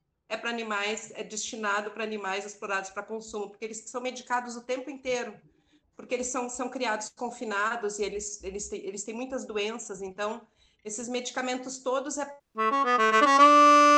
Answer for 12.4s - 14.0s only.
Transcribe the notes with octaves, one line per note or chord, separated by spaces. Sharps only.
A3
C#4
B3
A3
A3
D4
C#4
D4